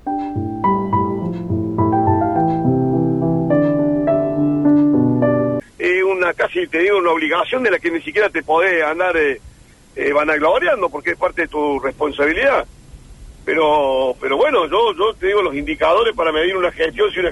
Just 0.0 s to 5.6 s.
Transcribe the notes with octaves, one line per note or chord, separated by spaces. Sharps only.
D4 G5
A2
G3 B5
A2 B5
F3
A2
A2 B5
G5
A2 A5
F5
E3 G5
C3
E3
E3
D3 D5
D4
D3 E5
D3
D4
B2
D4 D5